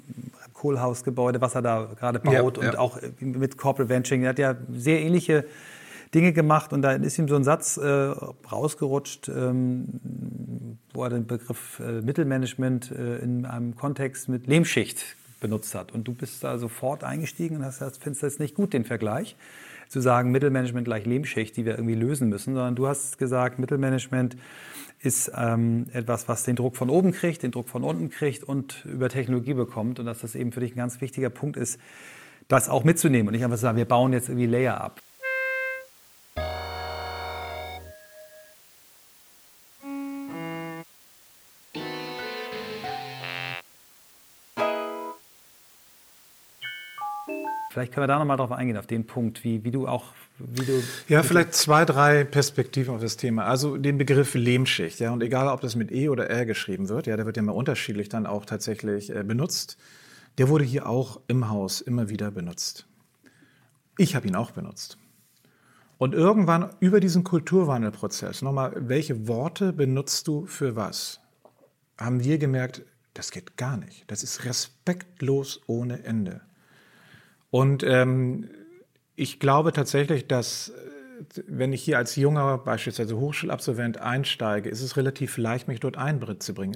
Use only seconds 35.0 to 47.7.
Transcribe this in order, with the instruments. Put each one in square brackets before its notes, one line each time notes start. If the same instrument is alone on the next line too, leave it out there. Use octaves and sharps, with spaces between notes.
[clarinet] C5
[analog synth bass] E2 [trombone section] G2 F#3 A#4 [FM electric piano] D#5 G#6 [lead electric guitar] F5 F#5
[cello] C#4
E3
[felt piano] D#3 [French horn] B3 [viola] C4 F#4 [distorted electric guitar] E5 A5
[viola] A4 C5 [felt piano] F#6
[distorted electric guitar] D#2 G#3
[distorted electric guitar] C3 [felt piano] F#5 G5
[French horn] F2
[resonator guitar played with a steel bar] A#3 E4 G#4 B4 D#5 E5
[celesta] F#6 G6 A6 C#7 F#7 G7
G#5 D6
D4 E4 G4 D#5 E7
A5 G6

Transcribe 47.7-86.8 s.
Vielleicht können wir da nochmal drauf eingehen, auf den Punkt, wie, wie du auch wie du ja, vielleicht zwei, drei Perspektiven auf das Thema. Also den Begriff Lehmschicht, ja, und egal, ob das mit E oder R geschrieben wird, ja, der wird ja mal unterschiedlich dann auch tatsächlich äh, benutzt. Der wurde hier auch im Haus immer wieder benutzt. Ich habe ihn auch benutzt. Und irgendwann über diesen Kulturwandelprozess, nochmal, welche Worte benutzt du für was? Haben wir gemerkt, das geht gar nicht. Das ist respektlos ohne Ende. Und ähm, ich glaube tatsächlich, dass äh, wenn ich hier als junger, beispielsweise Hochschulabsolvent einsteige, ist es relativ leicht, mich dort einzubringen